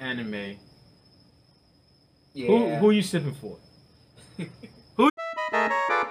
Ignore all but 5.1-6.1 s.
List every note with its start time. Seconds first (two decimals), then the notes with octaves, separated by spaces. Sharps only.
5.18 E5
5.37 D#5 B5
5.53 A3 G#4 A#4 D#5 E5 A5
5.70 C#5 A#5
5.89 F4 G#4 A4 B4 D5 D6